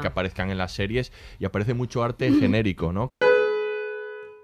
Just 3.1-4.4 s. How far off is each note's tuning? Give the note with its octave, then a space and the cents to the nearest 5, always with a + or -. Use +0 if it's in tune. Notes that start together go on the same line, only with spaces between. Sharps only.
G#4 +35 B4 +5